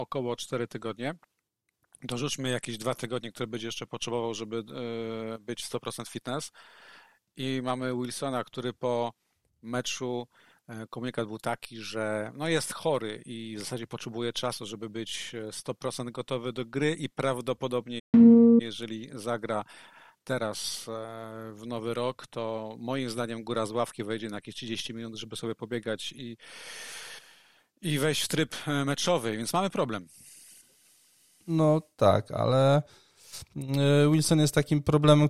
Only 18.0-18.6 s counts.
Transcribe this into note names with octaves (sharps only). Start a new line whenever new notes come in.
A#3